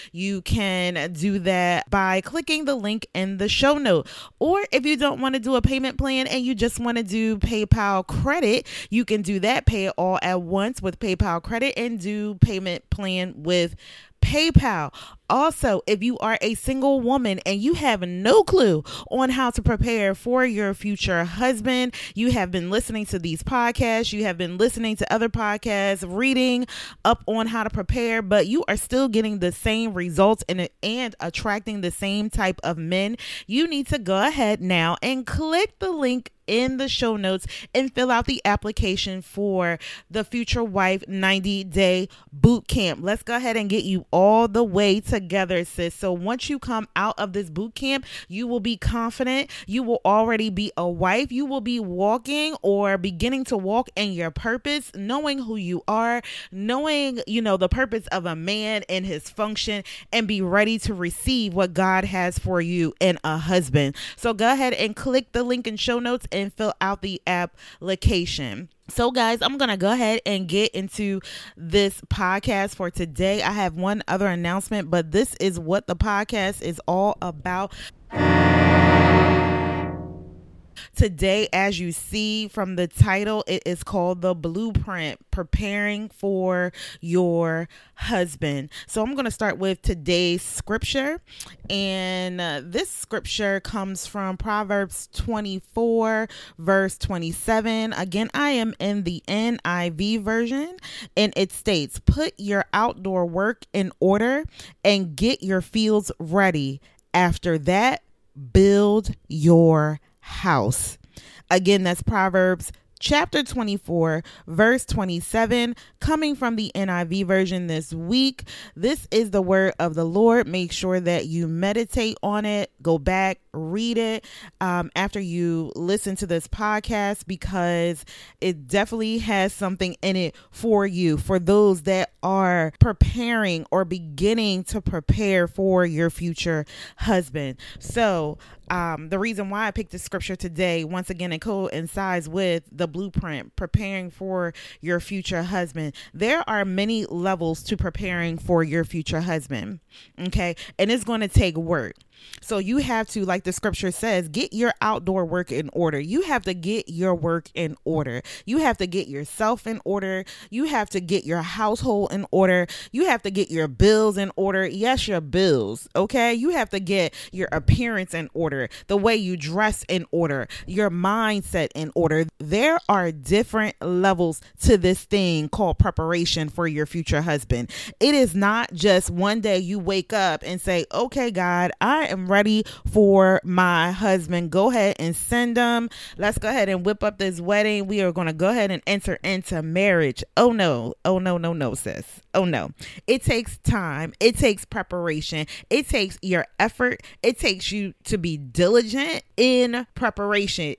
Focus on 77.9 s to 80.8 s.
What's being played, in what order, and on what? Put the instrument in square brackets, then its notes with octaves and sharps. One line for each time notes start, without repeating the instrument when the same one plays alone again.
[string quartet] F2 B2 D#3 F#3 A#3 D4